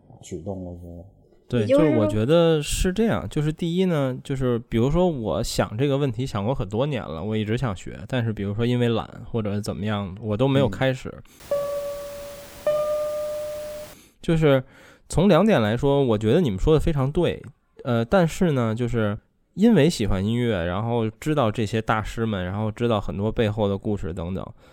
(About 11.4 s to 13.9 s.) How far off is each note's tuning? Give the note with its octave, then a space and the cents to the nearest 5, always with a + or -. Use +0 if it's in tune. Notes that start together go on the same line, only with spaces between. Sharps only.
D5 -45
D5 +40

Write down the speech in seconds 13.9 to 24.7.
就是从两点来说，我觉得你们说的非常对。呃，但是呢，就是因为喜欢音乐，然后知道这些大师们，然后知道很多背后的故事等等。